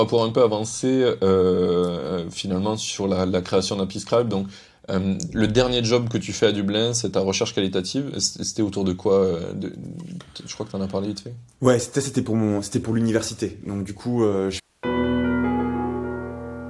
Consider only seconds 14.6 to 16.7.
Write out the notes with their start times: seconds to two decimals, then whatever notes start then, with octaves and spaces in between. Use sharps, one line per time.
14.83 E2 B2 F#3 B4
15.04 B4
15.24 A#4
15.44 G#4
15.60 G#4
15.74 F#4
16.04 A#4